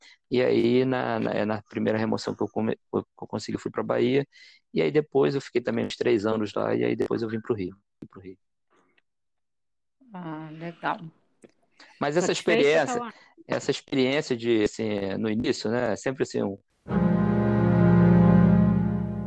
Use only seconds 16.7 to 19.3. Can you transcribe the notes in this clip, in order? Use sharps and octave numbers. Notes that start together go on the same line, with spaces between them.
C#2 A#2 F3 G3 G#3